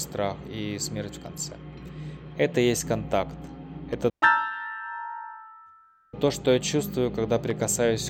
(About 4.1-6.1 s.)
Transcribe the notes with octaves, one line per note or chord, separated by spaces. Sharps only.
A5 A#5 E6 F6 G6 A6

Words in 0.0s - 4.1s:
страх и смерть в конце. Это есть контакт, это